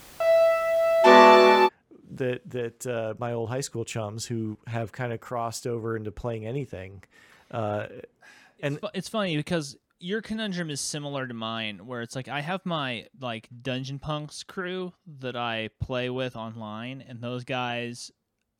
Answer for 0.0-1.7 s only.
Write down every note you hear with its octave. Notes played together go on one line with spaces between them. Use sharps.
E5
G#3 B3 F#4 D5 A5